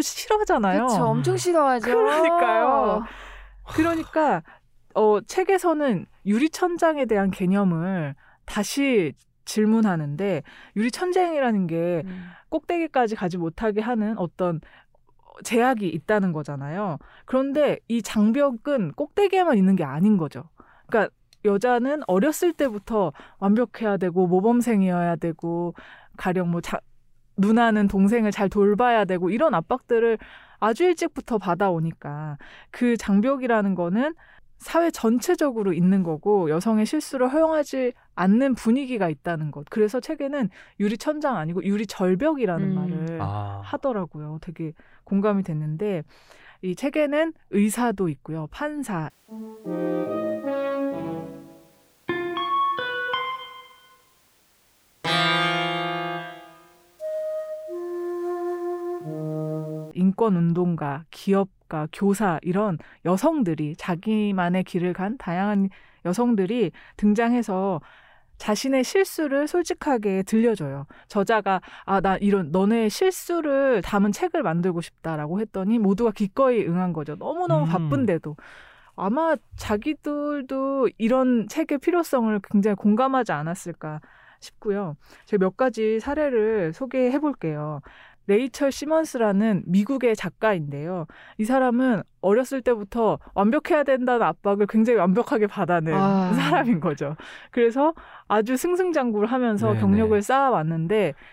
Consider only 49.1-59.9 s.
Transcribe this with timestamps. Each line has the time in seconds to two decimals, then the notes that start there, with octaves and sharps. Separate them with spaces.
49.29 A3
49.65 F3 D#4 G4
50.06 A2 D#5
50.44 C#4
50.91 G1 E3
52.09 F4
52.37 C#6
52.79 B4
53.13 C6
55.04 E3 F3
57.01 D#5
57.69 F4
59.03 D#3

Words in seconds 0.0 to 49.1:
싫어하잖아요. 그쵸, 엄청 싫어하죠. 그러니까요. 그러니까 어 책에서는 유리천장에 대한 개념을 다시 질문하는데 유리천장이라는 게 음. 꼭대기까지 가지 못하게 하는 어떤 제약이 있다는 거잖아요. 그런데 이 장벽은 꼭대기에만 있는 게 아닌 거죠. 그러니까 여자는 어렸을 때부터 완벽해야 되고 모범생이어야 되고 가령 뭐 자, 누나는 동생을 잘 돌봐야 되고 이런 압박들을 아주 일찍부터 받아오니까 그 장벽이라는 거는 사회 전체적으로 있는 거고 여성의 실수를 허용하지 않는 분위기가 있다는 것. 그래서 책에는 유리 천장 아니고 유리 절벽이라는 음. 말을 아. 하더라고요. 되게 공감이 됐는데 이 책에는 의사도 있고요. 판사,